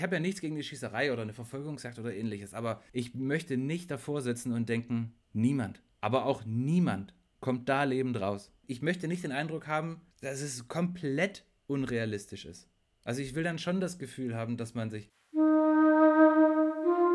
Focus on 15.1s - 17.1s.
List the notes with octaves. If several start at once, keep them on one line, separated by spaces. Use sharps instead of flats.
D#4
F4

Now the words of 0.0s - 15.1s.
habe ja nichts gegen die Schießerei oder eine Verfolgungsjagd oder ähnliches. Aber ich möchte nicht davor sitzen und denken, niemand, aber auch niemand kommt da lebend raus. Ich möchte nicht den Eindruck haben, dass es komplett unrealistisch ist. Also ich will dann schon das Gefühl haben, dass man sich,